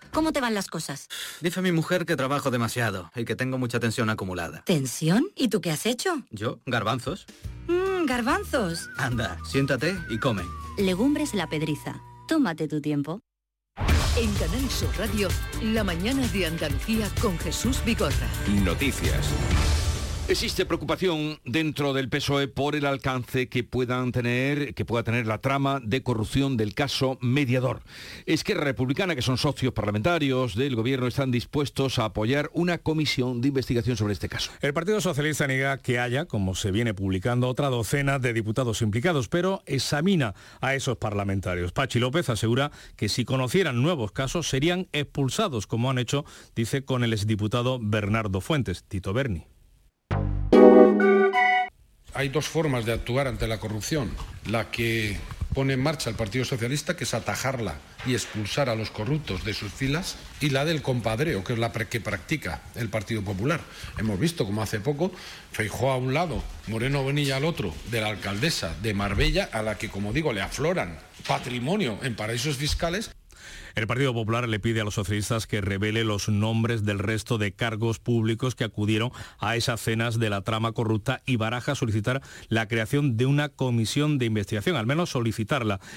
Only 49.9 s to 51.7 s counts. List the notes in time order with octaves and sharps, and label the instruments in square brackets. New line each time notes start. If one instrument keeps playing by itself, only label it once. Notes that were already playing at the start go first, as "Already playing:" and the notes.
[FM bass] G1
[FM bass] G#3 [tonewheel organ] B3 D#4 G4 [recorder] F#4
[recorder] G4 [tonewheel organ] F#5
[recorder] F#5 [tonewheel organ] B5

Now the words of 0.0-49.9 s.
¿Cómo te van las cosas? Dice mi mujer que trabajo demasiado y que tengo mucha tensión acumulada. ¿Tensión? ¿Y tú qué has hecho? Yo, garbanzos. Mmm, garbanzos. Anda, siéntate y come. Legumbres la pedriza. Tómate tu tiempo. En Canal Sur Radio, la mañana de Andalucía con Jesús Bigorra. Noticias. Existe preocupación dentro del PSOE por el alcance que puedan tener, que pueda tener la trama de corrupción del caso mediador. Es que Republicana, que son socios parlamentarios del gobierno, están dispuestos a apoyar una comisión de investigación sobre este caso. El Partido Socialista niega que haya, como se viene publicando, otra docena de diputados implicados, pero examina a esos parlamentarios. Pachi López asegura que si conocieran nuevos casos serían expulsados, como han hecho, dice, con el exdiputado Bernardo Fuentes, Tito Berni.